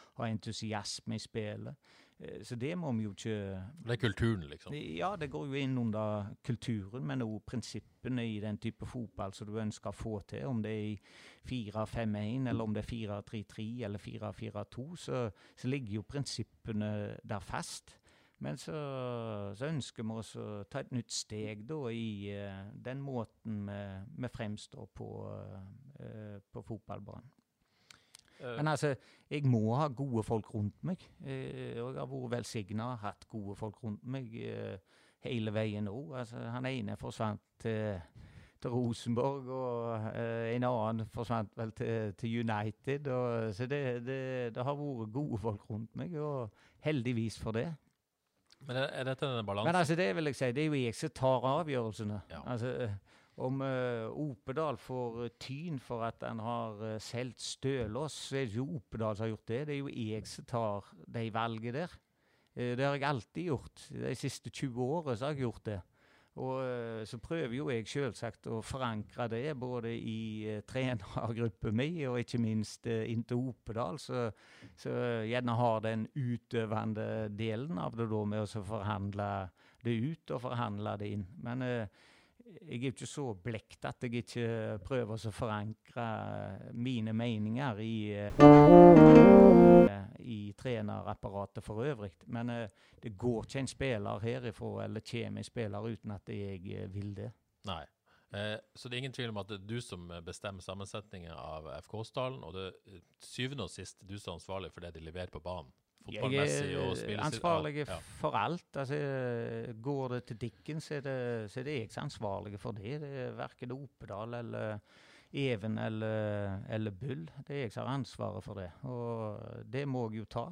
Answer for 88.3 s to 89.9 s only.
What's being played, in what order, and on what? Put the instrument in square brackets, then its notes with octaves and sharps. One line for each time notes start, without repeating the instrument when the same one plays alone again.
[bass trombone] D3 [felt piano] D4
[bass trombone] F3
[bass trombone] D#3 [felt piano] A#3
[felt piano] C4
A#3
[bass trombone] G3
F3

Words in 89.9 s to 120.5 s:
i trenerapparatet for øvrig. Men det går ikke en spiller herifra, eller kommer en spiller uten at jeg vil det. Nei. Eh, så det er ingen tvil om at det er du som bestemmer sammensetningen av FK-stallen, og det er syvende og sist du som er ansvarlig for det de leverer på banen. Jeg er ansvarlig ja. for alt. Altså, går det til Dikken, så er det, så er det jeg som er ansvarlig for det. Det er verken Opedal eller Even eller, eller, Bull. Det er jeg som har ansvaret for det. Og det må jeg jo ta.